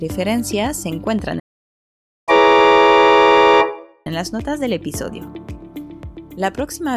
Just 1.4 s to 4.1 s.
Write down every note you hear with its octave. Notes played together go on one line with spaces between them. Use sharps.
E4 G#4 B4 C#5 A#5 D6